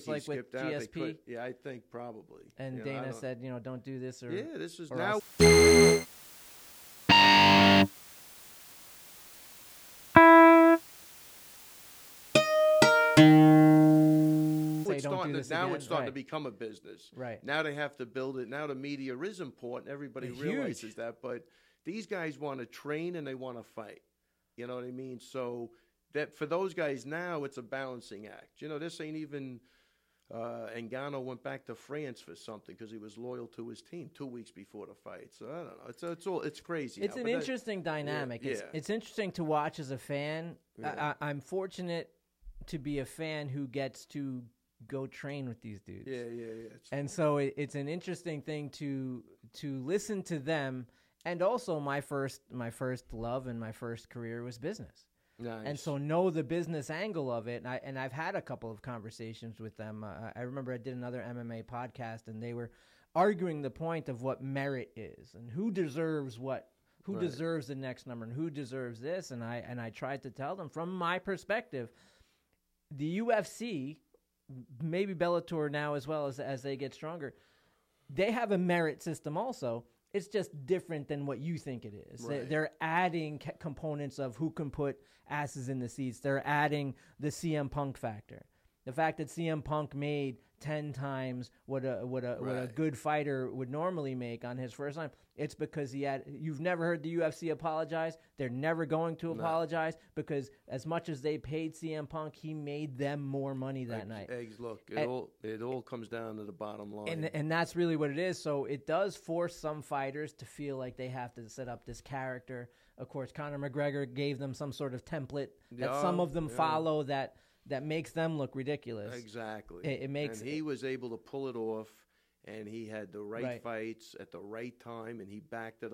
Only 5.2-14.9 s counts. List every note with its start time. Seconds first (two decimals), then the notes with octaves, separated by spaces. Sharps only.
5.40 E2 G#4 C7
7.10 G2 A#5
10.16 E4
12.35 D#5
12.82 A#4
13.17 D#3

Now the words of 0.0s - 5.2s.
he like with out. GSP? yeah, I think probably. And You Dana don't- said, you know, don't do this or Yeah, this is now